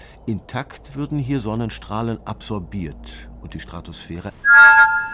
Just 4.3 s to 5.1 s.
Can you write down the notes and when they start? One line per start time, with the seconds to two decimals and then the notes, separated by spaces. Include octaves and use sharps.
4.44 G#6
4.47 F6
4.50 A5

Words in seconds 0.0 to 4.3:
Intakt würden hier Sonnenstrahlen absorbiert und die Stratosphäre